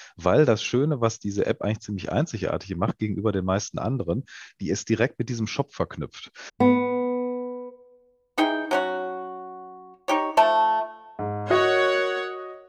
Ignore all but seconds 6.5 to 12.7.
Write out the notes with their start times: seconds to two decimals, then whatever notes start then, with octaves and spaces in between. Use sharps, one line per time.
6.60 B3
8.38 E3 D#4 G#4 G5
8.71 F#3 C#4 F#4
10.08 D#4 G4 C#5
10.37 F3 A3 A5
11.19 G#2
11.50 F#4 A#4 C#5 D#5 F#5